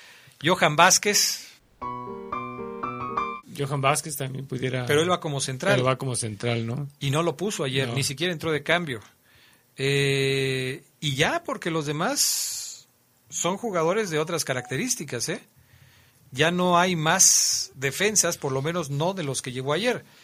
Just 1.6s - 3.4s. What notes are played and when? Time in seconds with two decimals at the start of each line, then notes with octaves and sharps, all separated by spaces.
1.82 B2 B5 C#6
2.07 G3 A#3
2.32 B2 C6 D6
2.58 G3 A#3
2.83 B2 D6 E6
3.00 C#6 D#6
3.09 G3 A#3
3.17 C6 D6